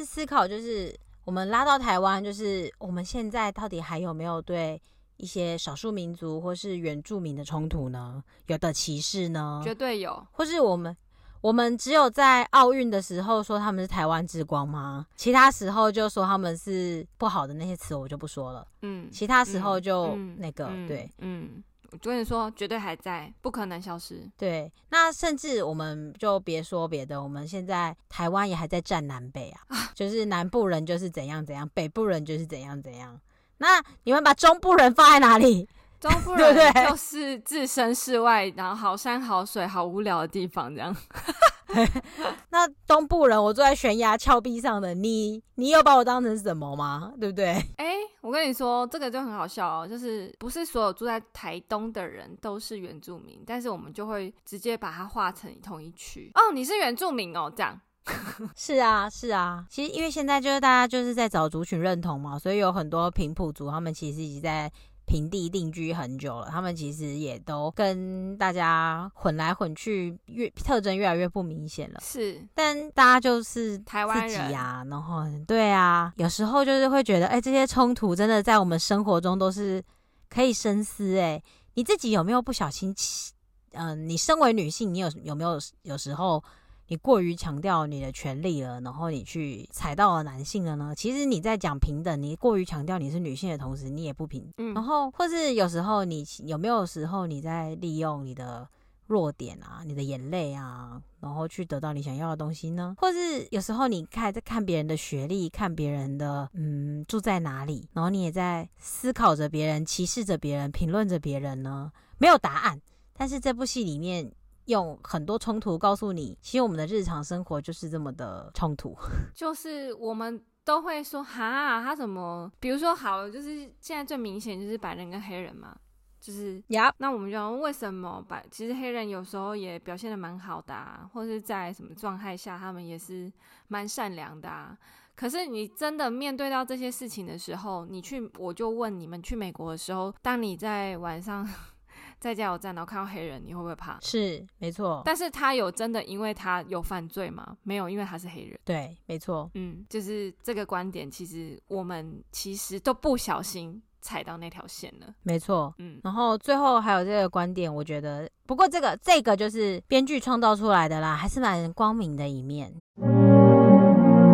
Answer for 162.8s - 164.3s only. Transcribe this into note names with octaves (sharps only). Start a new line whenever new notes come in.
A#2 G3 A#3 C#4
F3 A#3 C#4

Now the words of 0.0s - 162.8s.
思考就是我们拉到台湾，就是我们现在到底还有没有对。一些少数民族或是原住民的冲突呢？有的歧视呢？绝对有。或是我们，我们只有在奥运的时候说他们是台湾之光吗？其他时候就说他们是不好的那些词，我就不说了。嗯，其他时候就那个、嗯、对，嗯，我跟你说，绝对还在，不可能消失。对，那甚至我们就别说别的，我们现在台湾也还在战南北啊，啊就是南部人就是怎样怎样，北部人就是怎样怎样。那你们把中部人放在哪里？中部人就是置身事外，然后好山好水好无聊的地方，这样。对。那东部人，我坐在悬崖峭壁上的你，你有把我当成什么吗？对不对？哎、欸，我跟你说，这个就很好笑哦，就是不是所有住在台东的人都是原住民，但是我们就会直接把它划成同一区。哦，你是原住民哦，这样。是啊，是啊，其实因为现在就是大家就是在找族群认同嘛，所以有很多平埔族，他们其实已经在平地定居很久了，他们其实也都跟大家混来混去，越特征越来越不明显了。是，但大家就是台湾人啊，然后对啊，有时候就是会觉得，哎、欸，这些冲突真的在我们生活中都是可以深思。哎，你自己有没有不小心？嗯、呃，你身为女性，你有有没有有时候？你过于强调你的权利了，然后你去踩到了男性了呢？其实你在讲平等，你过于强调你是女性的同时，你也不平。嗯，然后或是有时候你有没有时候你在利用你的弱点啊，你的眼泪啊，然后去得到你想要的东西呢？或是有时候你看在看别人的学历，看别人的嗯住在哪里，然后你也在思考着别人，歧视着别人，评论着别人呢？没有答案，但是这部戏里面。用很多冲突告诉你，其实我们的日常生活就是这么的冲突。就是我们都会说，哈，他怎么？比如说，好，就是现在最明显就是白人跟黑人嘛，就是呀。那我们就问为什么白？其实黑人有时候也表现的蛮好的啊，或是在什么状态下，他们也是蛮善良的啊。可是你真的面对到这些事情的时候，你去，我就问你们去美国的时候，当你在晚上。在加油站，然后看到黑人，你会不会怕？是，没错。但是他有真的因为他有犯罪吗？没有，因为他是黑人。对，没错。嗯，就是这个观点，其实我们其实都不小心踩到那条线了。没错。嗯，然后最后还有这个观点，我觉得，不过这个这个就是编剧创造出来的啦，还是蛮光明的一面。